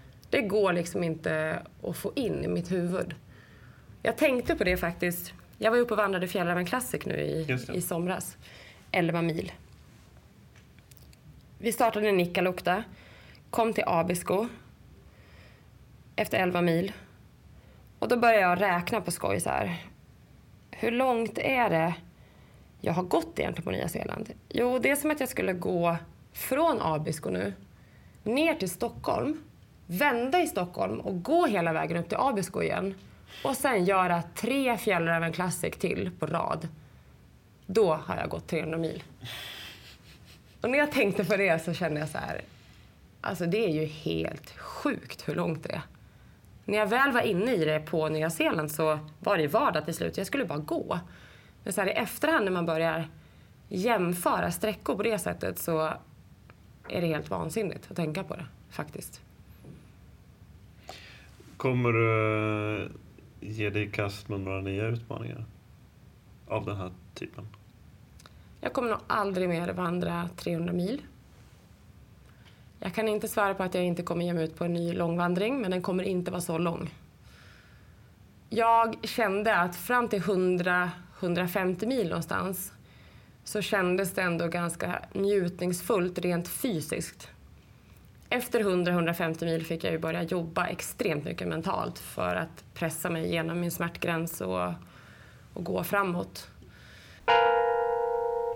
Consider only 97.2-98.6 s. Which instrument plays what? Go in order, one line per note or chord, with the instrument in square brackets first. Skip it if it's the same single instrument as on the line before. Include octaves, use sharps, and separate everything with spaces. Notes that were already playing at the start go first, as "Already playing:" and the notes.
[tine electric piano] A#4 B4 F5 G#5 A#5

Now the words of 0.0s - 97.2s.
Det går liksom inte att få in i mitt huvud. Jag tänkte på det faktiskt. Jag var uppe och vandrade Fjällräven Classic nu i, i somras. 11 mil. Vi startade i Nikkaluokta, kom till Abisko efter 11 mil. Och då började jag räkna på skoj så här. Hur långt är det jag har gått egentligen på Nya Zeeland? Jo, det är som att jag skulle gå från Abisko nu, ner till Stockholm, vända i Stockholm och gå hela vägen upp till Abisko igen. Och sen göra tre Fjällräven Classic till på rad. Då har jag gått 300 mil. Och när jag tänkte på det så kände jag så här, alltså det är ju helt sjukt hur långt det är. När jag väl var inne i det på Nya Zeeland så var det vardag till slut. Jag skulle bara gå. Men så här, i efterhand när man börjar jämföra sträckor på det sättet så är det helt vansinnigt att tänka på det faktiskt. Kommer du ge dig i kast med några nya utmaningar av den här typen? Jag kommer nog aldrig mer vandra 300 mil. Jag kan inte svära på att jag inte kommer ge mig ut på en ny långvandring, men den kommer inte vara så lång. Jag kände att fram till 100-150 mil någonstans så kändes det ändå ganska njutningsfullt rent fysiskt. Efter 100-150 mil fick jag ju börja jobba extremt mycket mentalt för att pressa mig igenom min smärtgräns och, och gå framåt.